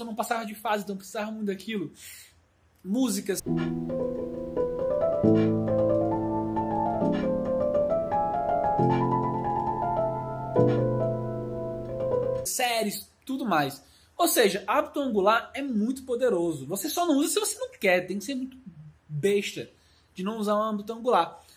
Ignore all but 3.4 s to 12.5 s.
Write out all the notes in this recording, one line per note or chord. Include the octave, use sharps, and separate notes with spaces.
E3 B3 F4
C5
B4
B4
C5
B4
C5
D5
E5
D5
A2 E3 A3 E4
C5
C5
D5
F5
A5
A5
G#5
F5
E5
F3 G#3 B3 D4 F4 D5
C5
C5
D5
D5
E5
G#5
F5
F5
G#5
C3 F3 A3 C4 F4 G#5
A5
B5
B5
B5
A5
G#5
A5
A5
F5
E5
B2 A3 D4 F4 B4
C5
E5
C5
C5
B4
C5